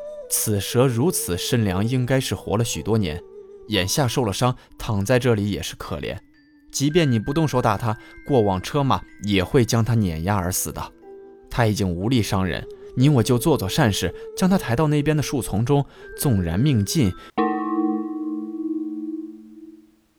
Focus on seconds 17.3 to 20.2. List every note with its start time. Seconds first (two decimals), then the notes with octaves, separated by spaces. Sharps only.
17.38 A3 D#4 E4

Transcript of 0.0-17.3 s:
此蛇如此身良，应该是活了许多年。”眼下受了伤，躺在这里也是可怜。即便你不动手打他，过往车马也会将他碾压而死的。他已经无力伤人，你我就做做善事，将他抬到那边的树丛中，纵然命尽，